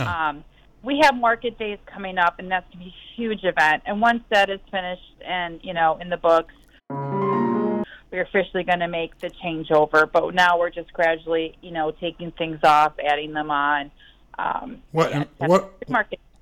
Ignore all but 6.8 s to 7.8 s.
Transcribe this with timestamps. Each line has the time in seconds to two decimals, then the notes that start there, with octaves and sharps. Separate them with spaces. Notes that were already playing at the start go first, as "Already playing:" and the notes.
6.90 C#3
7.12 G3
7.22 C6
7.33 A#2 A#5
7.54 G#3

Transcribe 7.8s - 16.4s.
we're officially going to make the changeover. But now we're just gradually, you know, taking things off, adding them on. Um, What yeah, what market